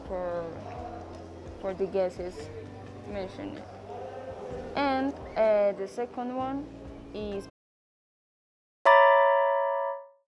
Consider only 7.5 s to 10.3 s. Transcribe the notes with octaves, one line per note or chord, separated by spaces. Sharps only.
C#5 E5 A#5 B5 D6 A6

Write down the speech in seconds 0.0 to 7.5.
for, for the gases mentioned. And uh, the second one is